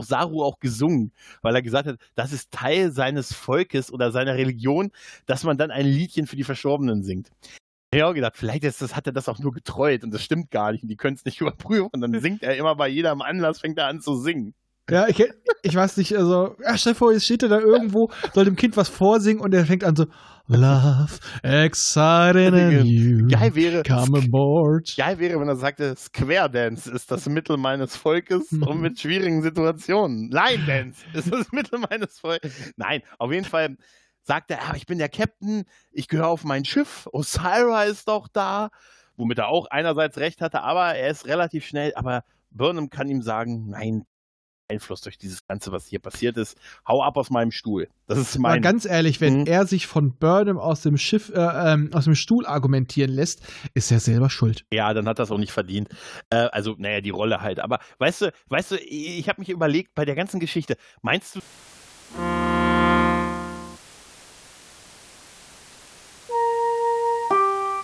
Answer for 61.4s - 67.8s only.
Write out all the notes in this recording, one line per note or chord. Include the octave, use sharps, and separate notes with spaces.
D#2 F3
A#4 A#5
G4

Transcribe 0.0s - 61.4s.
Saru auch gesungen, weil er gesagt hat, das ist Teil seines Volkes oder seiner Religion, dass man dann ein Liedchen für die Verstorbenen singt. Ich habe auch gedacht, vielleicht ist das, hat er das auch nur getreut und das stimmt gar nicht und die können es nicht überprüfen und dann singt er immer bei jedem Anlass, fängt er an zu singen. Ja, ich, ich weiß nicht, also, ja, stell dir vor, jetzt steht er da irgendwo, soll dem Kind was vorsingen und er fängt an so, Love, exciting and you, Geil wäre, come aboard. Geil wäre, wenn er sagte, Square Dance ist das Mittel meines Volkes, um mit schwierigen Situationen. Line Dance ist das Mittel meines Volkes. Nein, auf jeden Fall sagt er, ah, ich bin der Captain, ich gehöre auf mein Schiff, Osira ist doch da, womit er auch einerseits recht hatte, aber er ist relativ schnell, aber Burnham kann ihm sagen, nein, Einfluss durch dieses Ganze, was hier passiert ist, hau ab aus meinem Stuhl. Das ist Mal mein... ganz ehrlich, wenn Mhm. er sich von Burnham aus dem Schiff, äh, ähm, aus dem Stuhl argumentieren lässt, ist er selber schuld. Ja, dann hat das auch nicht verdient. Äh, also, naja, die Rolle halt. Aber weißt du, weißt du, ich habe mich überlegt, bei der ganzen Geschichte, meinst du